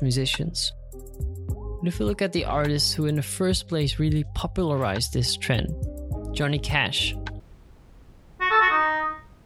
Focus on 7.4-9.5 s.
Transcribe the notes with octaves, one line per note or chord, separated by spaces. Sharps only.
F#4
A4
F#4
D#4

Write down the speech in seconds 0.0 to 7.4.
musicians. If we look at the artists who in the first place really popularized this trend, Johnny Cash.